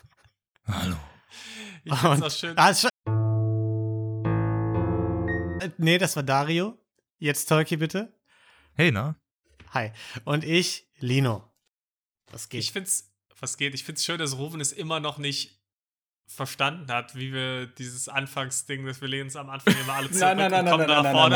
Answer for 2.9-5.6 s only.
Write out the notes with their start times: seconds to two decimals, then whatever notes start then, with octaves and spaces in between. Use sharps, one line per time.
3.06 A2
4.25 A1
4.74 F2
5.28 A#6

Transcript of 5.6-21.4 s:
nee, das war Dario. Jetzt Turkey bitte. Hey, na? Hi. Und ich, Lino. Was geht? Ich find's, was geht? Ich find's schön, dass Ruven es immer noch nicht verstanden hat, wie wir dieses Anfangsding, dass wir lehnen uns am Anfang immer alle zurück Nein, nein, nein, und kommen nein, dann nein, nach vorne.